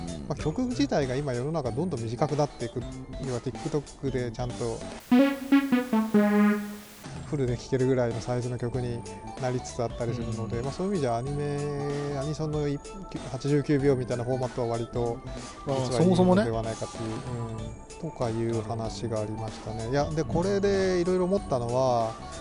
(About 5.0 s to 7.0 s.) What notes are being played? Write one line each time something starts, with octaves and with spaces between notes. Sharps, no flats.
B3
C#4
C#4
B3
A3
G#3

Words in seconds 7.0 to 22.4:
フルで聴けるぐらいのサイズの曲になりつつあったりするので、まあ、そういう意味じゃアニメ アニソンの89秒みたいなフォーマットは割と あ実はいいそもそもねのではないかという、うん、とかいう話がありましたね。いやでこれでいろいろ思ったのは